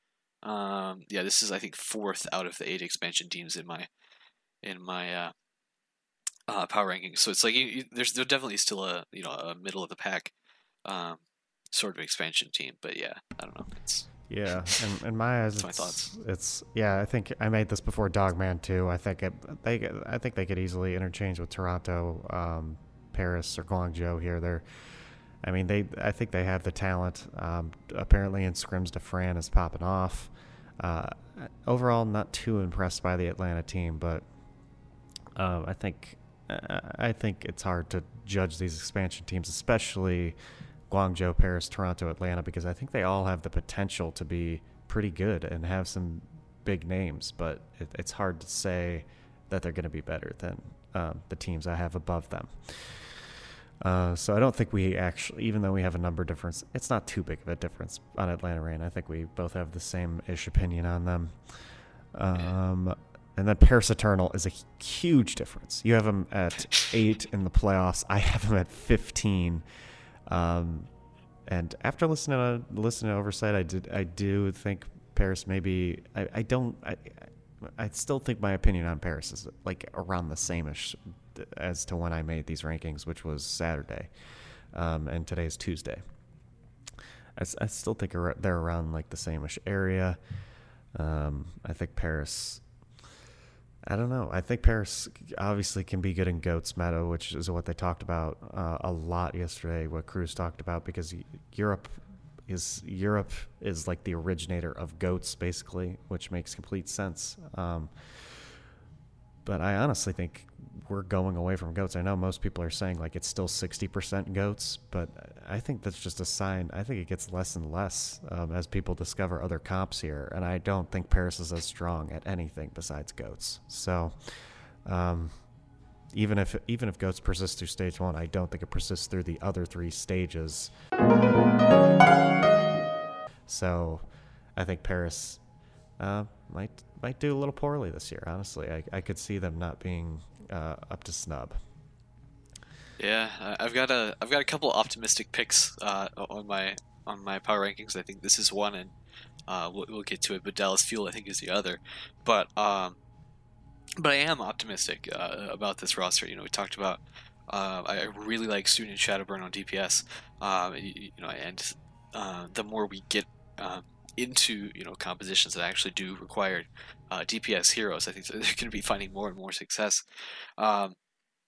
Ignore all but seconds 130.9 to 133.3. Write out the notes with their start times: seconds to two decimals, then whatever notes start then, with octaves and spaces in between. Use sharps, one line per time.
130.92 F#4
130.98 A#2 G#3 B3 F4 G#4
131.10 A#4
131.22 B4
131.35 A#2 G#3 B3 F4
131.59 D#5
131.70 D#3 F#3 C#4 G#4 C#5
132.00 F#5
132.06 D#3 F#3 C#4 G#4 F5
132.42 D#3 G#3 D#4 F#4 D#5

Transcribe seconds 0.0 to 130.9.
um, yeah, this is I think fourth out of the eight expansion teams in my in my uh, uh, power rankings. So it's like you, you, there's definitely still a you know a middle of the pack um, sort of expansion team. But yeah, I don't know. It's yeah, and in my eyes, it's, my thoughts. It's yeah. I think I made this before Dogman too. I think it, they I think they could easily interchange with Toronto, um, Paris or Guangzhou here. They're, I mean, they. I think they have the talent. Um, apparently, in scrims, Dafran is popping off. Uh, overall, not too impressed by the Atlanta team, but um, I think I think it's hard to judge these expansion teams, especially Guangzhou, Paris, Toronto, Atlanta, because I think they all have the potential to be pretty good and have some big names, but it, it's hard to say that they're going to be better than um, the teams I have above them. Uh, so I don't think we actually, even though we have a number difference, it's not too big of a difference on Atlanta Reign. I think we both have the same ish opinion on them. Um, and then Paris Eternal is a huge difference. You have them at eight in the playoffs. I have them at fifteen. Um, and after listening to listening to Oversight, I did I do think Paris maybe I, I don't I I still think my opinion on Paris is like around the same as to when I made these rankings, which was Saturday, um, and is Tuesday. I, I still think they're around like the sameish area. Um, I think Paris I don't know. I think Paris obviously can be good in goats meta, which is what they talked about uh, a lot yesterday. What Kruise talked about because Europe is Europe is like the originator of goats, basically, which makes complete sense. Um, but I honestly think we're going away from goats. I know most people are saying like it's still 60% goats, but I think that's just a sign. I think it gets less and less um, as people discover other comps here. And I don't think Paris is as strong at anything besides goats. So, um, even if even if goats persist through stage one, I don't think it persists through the other three stages.